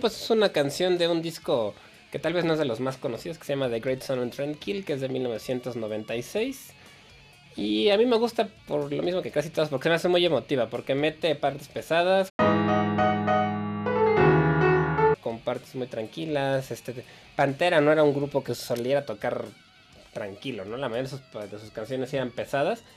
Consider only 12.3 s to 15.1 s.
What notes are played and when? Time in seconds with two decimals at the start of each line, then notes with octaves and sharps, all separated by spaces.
12.39 G#2 E3 B4 D#5
12.68 D#5 F#5
12.98 D#5 F#5
13.27 D#5 F#5
13.86 B4
13.95 A4
14.06 G#4
14.17 D#2 C#3 E3 F#4
14.61 F#4
14.98 A4